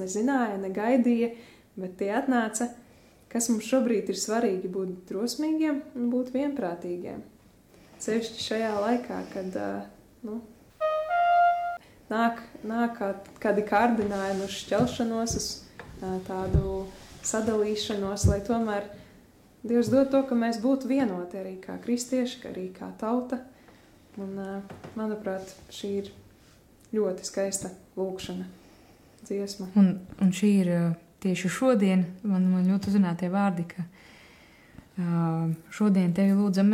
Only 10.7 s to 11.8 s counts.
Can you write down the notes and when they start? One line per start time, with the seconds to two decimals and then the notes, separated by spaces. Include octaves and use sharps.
10.81 D#5
11.10 F5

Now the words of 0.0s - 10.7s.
nezināja, negaidīja, bet tie atnāca, kas mums šobrīd ir svarīgi būt drosmīgiem un būt vienprātīgiem. Sevišķi šajā laikā, kad nu,